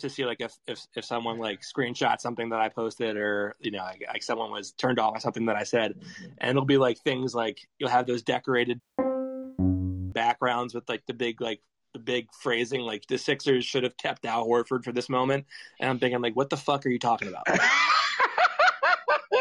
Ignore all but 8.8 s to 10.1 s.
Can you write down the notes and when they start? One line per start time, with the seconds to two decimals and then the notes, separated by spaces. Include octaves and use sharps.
8.99 C4
9.59 F#2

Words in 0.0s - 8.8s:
to see like if if if someone like screenshot something that I posted or you know like, like someone was turned off by something that I said, and it'll be like things like you'll have those decorated